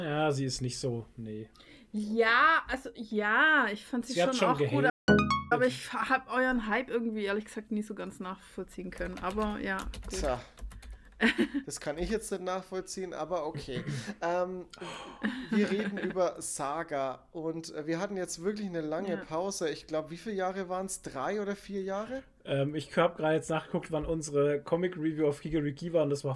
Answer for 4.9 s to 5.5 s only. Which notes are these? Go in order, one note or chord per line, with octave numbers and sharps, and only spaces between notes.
E2 C#3 E3 G#3 F#6
D#6
C#6